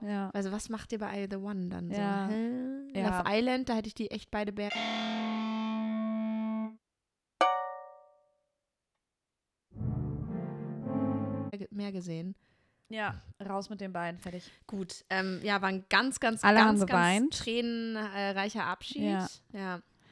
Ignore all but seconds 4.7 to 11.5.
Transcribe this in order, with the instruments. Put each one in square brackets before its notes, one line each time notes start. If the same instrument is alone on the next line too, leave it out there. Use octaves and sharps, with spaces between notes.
[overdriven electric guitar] A3 F5
[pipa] C#5 D5 F#5 A#5
[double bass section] F1 D2 G#2 B2 D3
D3 F3 G3 A3 A#3
G#2 D#3 A3 C4 C#4